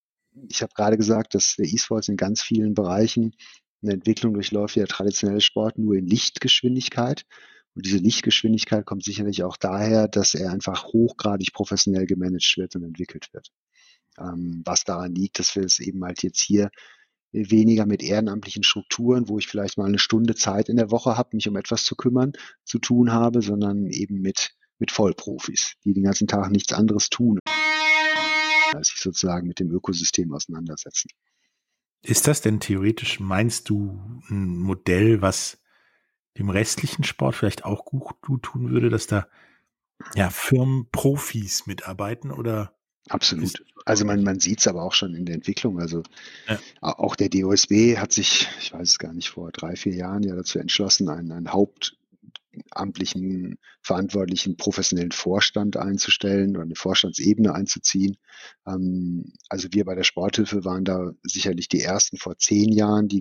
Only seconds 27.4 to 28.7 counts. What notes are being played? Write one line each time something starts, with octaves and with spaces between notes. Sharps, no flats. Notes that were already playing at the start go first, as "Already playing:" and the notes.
D#4
D#4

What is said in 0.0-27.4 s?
ich habe gerade gesagt, dass der E-Sports in ganz vielen Bereichen eine Entwicklung durchläuft, wie der traditionelle Sport nur in Lichtgeschwindigkeit. Und diese Lichtgeschwindigkeit kommt sicherlich auch daher, dass er einfach hochgradig professionell gemanagt wird und entwickelt wird. Ähm, was daran liegt, dass wir es eben halt jetzt hier weniger mit ehrenamtlichen Strukturen, wo ich vielleicht mal eine Stunde Zeit in der Woche habe, mich um etwas zu kümmern, zu tun habe, sondern eben mit mit Vollprofis, die den ganzen Tag nichts anderes tun,